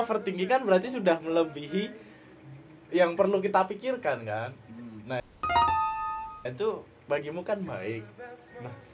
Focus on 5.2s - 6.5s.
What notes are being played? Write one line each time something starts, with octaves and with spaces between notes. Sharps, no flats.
D#6
F5
A#5
D#6
A5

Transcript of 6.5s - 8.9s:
itu bagimu kan baik. Nah